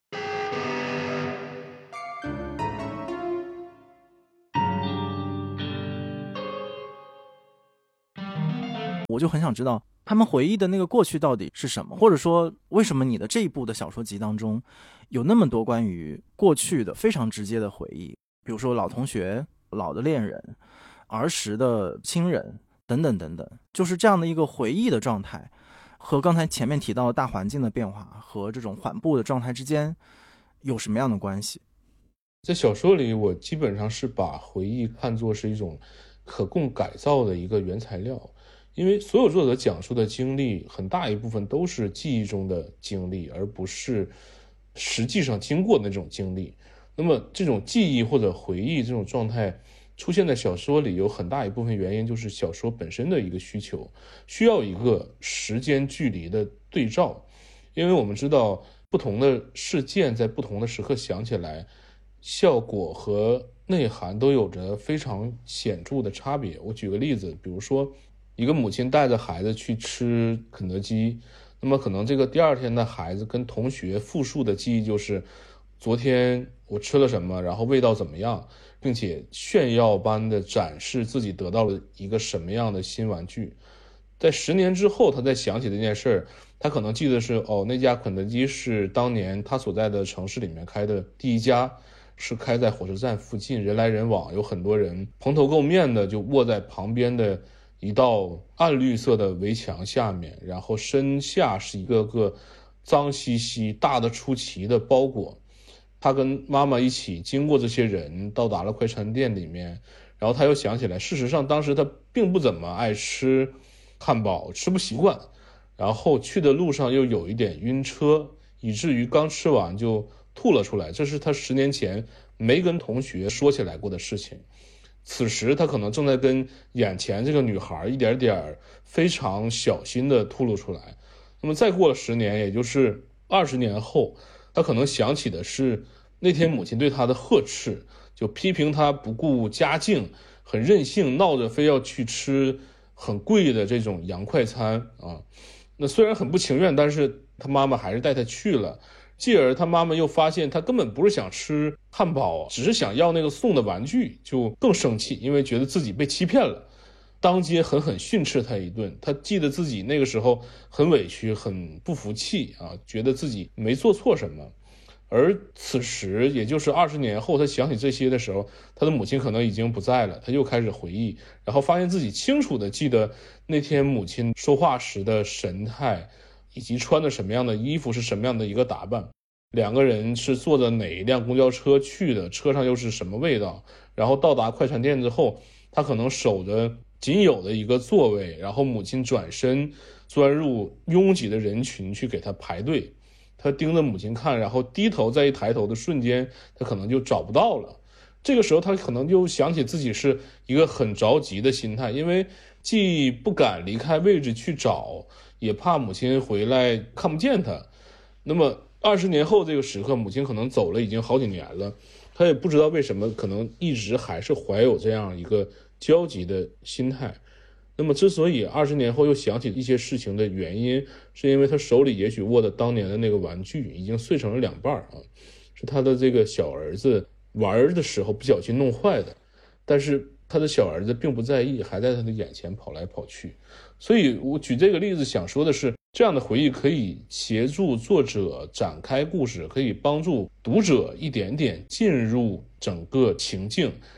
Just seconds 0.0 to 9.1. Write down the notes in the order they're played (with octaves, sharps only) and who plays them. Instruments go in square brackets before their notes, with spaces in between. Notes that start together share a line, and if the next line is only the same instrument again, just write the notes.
[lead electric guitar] G#4 G5
B3 G4
[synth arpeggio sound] F5 D6 C7 C#7
C#2 D4 G6
A1 G#2 A3 A#5 B5 D#7
C#4 E5 C#6
F4
[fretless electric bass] G2 C#3 F#3 [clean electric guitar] C#4 A#5
[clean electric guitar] D4 G4
B2 D3 G3
G#4 C5 C#5
[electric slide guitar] G3
D#3
B3
F5
A3
F3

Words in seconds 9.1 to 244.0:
我就很想知道他们回忆的那个过去到底是什么，或者说为什么你的这一部的小说集当中有那么多关于过去的非常直接的回忆，比如说老同学、老的恋人、儿时的亲人等等等等，就是这样的一个回忆的状态。和刚才前面提到的大环境的变化和这种缓步的状态之间有什么样的关系？在小说里，我基本上是把回忆看作是一种可供改造的一个原材料，因为所有作者讲述的经历很大一部分都是记忆中的经历，而不是实际上经过的那种经历。那么，这种记忆或者回忆这种状态。出现在小说里有很大一部分原因就是小说本身的一个需求，需要一个时间距离的对照，因为我们知道不同的事件在不同的时刻想起来，效果和内涵都有着非常显著的差别。我举个例子，比如说一个母亲带着孩子去吃肯德基，那么可能这个第二天的孩子跟同学复述的记忆就是。昨天我吃了什么，然后味道怎么样，并且炫耀般的展示自己得到了一个什么样的新玩具。在十年之后，他再想起这件事儿，他可能记得是哦，那家肯德基是当年他所在的城市里面开的第一家，是开在火车站附近，人来人往，有很多人蓬头垢面的就卧在旁边的一道暗绿色的围墙下面，然后身下是一个个脏兮兮、大的出奇的包裹。他跟妈妈一起经过这些人，到达了快餐店里面，然后他又想起来，事实上当时他并不怎么爱吃汉堡，吃不习惯，然后去的路上又有一点晕车，以至于刚吃完就吐了出来。这是他十年前没跟同学说起来过的事情。此时他可能正在跟眼前这个女孩一点点非常小心的吐露出来。那么再过了十年，也就是二十年后。他可能想起的是那天母亲对他的呵斥，就批评他不顾家境，很任性，闹着非要去吃很贵的这种洋快餐啊。那虽然很不情愿，但是他妈妈还是带他去了。继而他妈妈又发现他根本不是想吃汉堡，只是想要那个送的玩具，就更生气，因为觉得自己被欺骗了，当街狠狠训斥他一顿。他记得自己那个时候很委屈，很不服气啊，觉得自己没做错什么。而此时，也就是二十年后，他想起这些的时候，他的母亲可能已经不在了。他又开始回忆，然后发现自己清楚的记得那天母亲说话时的神态，以及穿的什么样的衣服，是什么样的一个打扮。两个人是坐着哪一辆公交车去的，车上又是什么味道。然后到达快餐店之后，他可能守着仅有的一个座位，然后母亲转身钻入拥挤的人群去给他排队。他盯着母亲看，然后低头，再一抬头的瞬间，他可能就找不到了。这个时候，他可能就想起自己是一个很着急的心态，因为既不敢离开位置去找，也怕母亲回来看不见他。那么二十年后这个时刻，母亲可能走了已经好几年了，他也不知道为什么，可能一直还是怀有这样一个焦急的心态。那么之所以二十年后又想起一些事情的原因，是因为他手里也许握的当年的那个玩具已经碎成了两半儿啊，是他的这个小儿子玩儿的时候不小心弄坏的，但是。他的小儿子并不在意，还在他的眼前跑来跑去，所以我举这个例子想说的是，这样的回忆可以协助作者展开故事，可以帮助读者一点点进入整个情境，